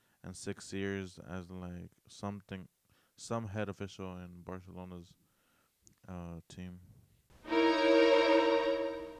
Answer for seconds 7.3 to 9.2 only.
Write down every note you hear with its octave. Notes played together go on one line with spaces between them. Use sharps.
D#4 E4 A#4 C#5 A#5